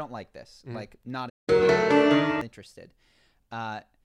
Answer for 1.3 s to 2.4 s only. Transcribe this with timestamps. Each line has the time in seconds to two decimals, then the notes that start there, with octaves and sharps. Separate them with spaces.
1.49 F#3 A#4
1.69 A3
1.90 D4
2.11 D#3